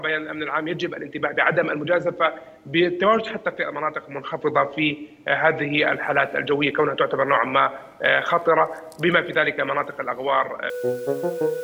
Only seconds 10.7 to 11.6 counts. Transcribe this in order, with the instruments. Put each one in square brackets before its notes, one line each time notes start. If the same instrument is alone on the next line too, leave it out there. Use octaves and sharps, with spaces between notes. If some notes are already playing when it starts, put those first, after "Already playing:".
Already playing: [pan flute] B4
[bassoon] B2
C#3
F3
D#3